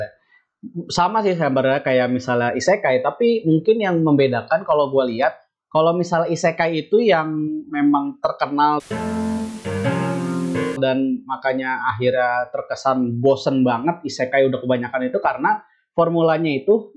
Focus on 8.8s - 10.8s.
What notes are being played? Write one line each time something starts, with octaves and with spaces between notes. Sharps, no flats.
F2 A3
G2 D#3
C3 F3 C#4
D3 D#3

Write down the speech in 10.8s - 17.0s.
dan makanya akhirnya terkesan bosen banget isekai udah kebanyakan itu karena formulanya itu